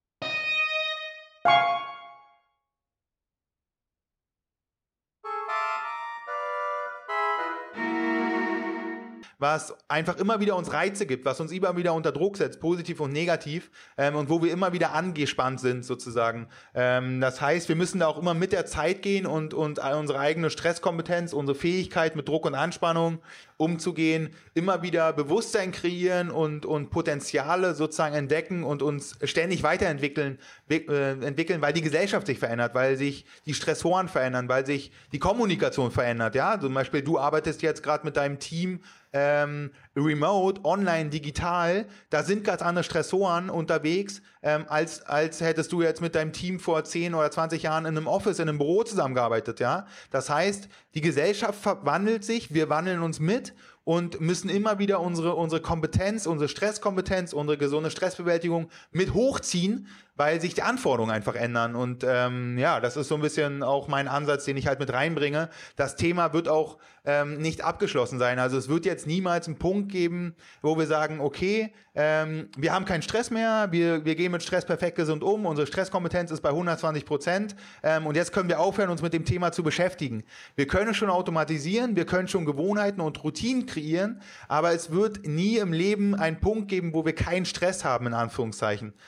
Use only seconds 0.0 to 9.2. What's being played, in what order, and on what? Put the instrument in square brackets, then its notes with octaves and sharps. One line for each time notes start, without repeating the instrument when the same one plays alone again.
[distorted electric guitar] D#5
[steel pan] F5 G#5 C#6
[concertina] G#4 A4 C#6
E5 F5 A5 C6 D6 D#6
A#5 D6
B4 D5 F5
G#4 E5 B5 C6
E4 F4 B4 D#5
[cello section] G#3 A#3 E4 F#4 A#4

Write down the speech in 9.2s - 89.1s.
was einfach immer wieder uns Reize gibt, was uns immer wieder unter Druck setzt, positiv und negativ, ähm, und wo wir immer wieder angespannt sind sozusagen. Ähm, das heißt, wir müssen da auch immer mit der Zeit gehen und, und unsere eigene Stresskompetenz, unsere Fähigkeit mit Druck und Anspannung umzugehen, immer wieder Bewusstsein kreieren und, und Potenziale sozusagen entdecken und uns ständig weiterentwickeln, äh, entwickeln, weil die Gesellschaft sich verändert, weil sich die Stressoren verändern, weil sich die Kommunikation verändert. Ja, zum Beispiel du arbeitest jetzt gerade mit deinem Team ähm, remote, online, digital, da sind ganz andere Stressoren unterwegs, ähm, als, als hättest du jetzt mit deinem Team vor 10 oder 20 Jahren in einem Office, in einem Büro zusammengearbeitet, ja. Das heißt, die Gesellschaft verwandelt sich, wir wandeln uns mit und müssen immer wieder unsere, unsere Kompetenz, unsere Stresskompetenz, unsere gesunde Stressbewältigung mit hochziehen, weil sich die Anforderungen einfach ändern. Und ähm, ja, das ist so ein bisschen auch mein Ansatz, den ich halt mit reinbringe. Das Thema wird auch ähm, nicht abgeschlossen sein. Also es wird jetzt niemals einen Punkt geben, wo wir sagen, okay, ähm, wir haben keinen Stress mehr, wir, wir gehen mit Stress perfekt gesund um, unsere Stresskompetenz ist bei 120 Prozent ähm, und jetzt können wir aufhören, uns mit dem Thema zu beschäftigen. Wir können schon automatisieren, wir können schon Gewohnheiten und Routinen kreieren, aber es wird nie im Leben einen Punkt geben, wo wir keinen Stress haben, in Anführungszeichen.